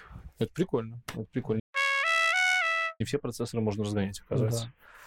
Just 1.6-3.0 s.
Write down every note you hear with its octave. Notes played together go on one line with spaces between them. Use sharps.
C#5
E5
F#5
E5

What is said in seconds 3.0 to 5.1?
Не все процессоры можно разгонять, оказывается. Да.